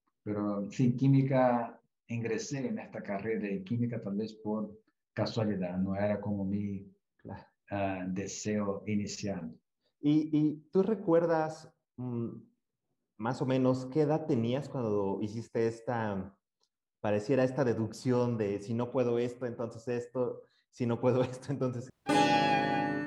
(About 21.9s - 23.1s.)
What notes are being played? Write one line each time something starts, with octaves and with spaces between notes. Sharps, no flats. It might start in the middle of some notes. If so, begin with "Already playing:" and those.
G#1 C#3 E3 D4 G#5